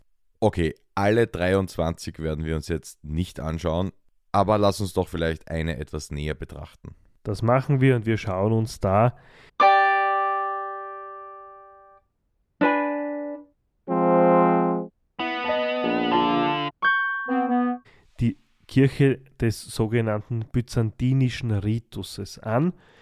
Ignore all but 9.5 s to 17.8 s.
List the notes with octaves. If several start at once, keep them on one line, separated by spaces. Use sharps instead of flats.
G4 D5 D6
D4 B4 G#5
F3 G#3 C4
B3 E4
D#5 A5
A#1
D3 F4 F5 A5
C#6 G6
B3 C4
B3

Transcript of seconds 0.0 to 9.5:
Okay, alle 23 werden wir uns jetzt nicht anschauen, aber lass uns doch vielleicht eine etwas näher betrachten. Das machen wir und wir schauen uns da